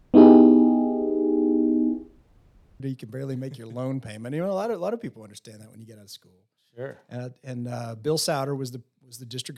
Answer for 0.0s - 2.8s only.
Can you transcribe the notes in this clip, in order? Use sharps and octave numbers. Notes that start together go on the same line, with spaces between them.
B3 D#4 E4 G4 G#4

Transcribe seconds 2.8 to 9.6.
know, you can barely make your loan payment. You know, a lot of a lot of people understand that when you get out of school. Sure. And and uh, Bill Sowder was the was the district